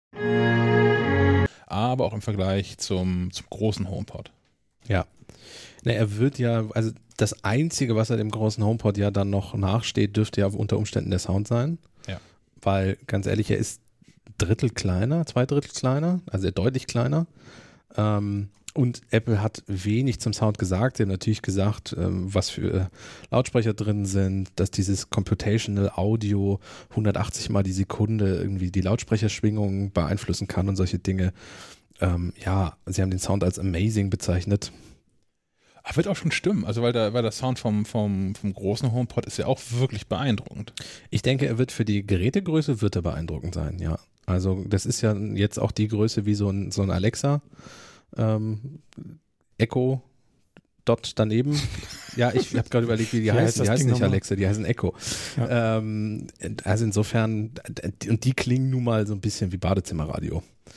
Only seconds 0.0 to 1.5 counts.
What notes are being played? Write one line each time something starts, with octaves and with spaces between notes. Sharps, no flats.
A#2 F#3 A#3 G#4
F#2 C#3 F3 A#3 C#4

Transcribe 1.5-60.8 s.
aber auch im Vergleich zum, zum großen HomePod. Ja. Na, er wird ja, also das Einzige, was er dem großen HomePod ja dann noch nachsteht, dürfte ja unter Umständen der Sound sein. Ja. Weil, ganz ehrlich, er ist Drittel kleiner, zwei Drittel kleiner, also deutlich kleiner. Ähm, und Apple hat wenig zum Sound gesagt. Sie haben natürlich gesagt, ähm, was für äh, Lautsprecher drin sind, dass dieses Computational Audio 180 mal die Sekunde irgendwie die Lautsprecherschwingung beeinflussen kann und solche Dinge. Ähm, ja, sie haben den Sound als amazing bezeichnet. Aber wird auch schon stimmen, also weil der, weil der Sound vom, vom, vom großen HomePod ist ja auch wirklich beeindruckend. Ich denke, er wird für die Gerätegröße wird er beeindruckend sein, ja. Also das ist ja jetzt auch die Größe wie so ein, so ein Alexa ähm, Echo Dot daneben. ja, ich habe gerade überlegt, wie die heißen. Die heißen nicht Alexa, die heißen Echo. Ja. Ähm, also insofern, und die klingen nun mal so ein bisschen wie Badezimmerradio.